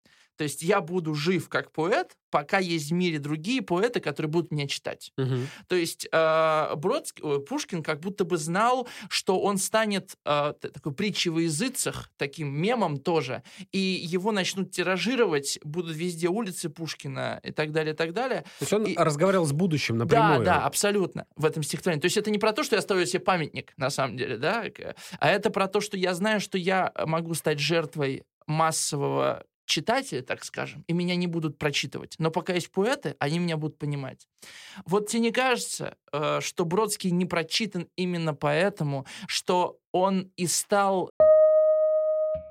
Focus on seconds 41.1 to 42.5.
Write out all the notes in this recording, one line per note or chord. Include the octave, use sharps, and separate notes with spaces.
D#5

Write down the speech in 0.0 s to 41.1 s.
То есть я буду жив как поэт, пока есть в мире другие поэты, которые будут меня читать. Мгм. То есть э, Бродский, Пушкин как будто бы знал, что он станет э, такой притчей во языцах, таким мемом тоже, и его начнут тиражировать, будут везде улицы Пушкина и так далее, и так далее. То есть он И- разговаривал с будущим напрямую. Да, да, абсолютно, в этом стихотворении. То есть это не про то, что я ставлю себе памятник, на самом деле, да, а это про то, что я знаю, что я могу стать жертвой массового читателя, так скажем, и меня не будут прочитывать. Но пока есть поэты, они меня будут понимать. Вот тебе не кажется, э, что Бродский не прочитан именно поэтому, что он и стал,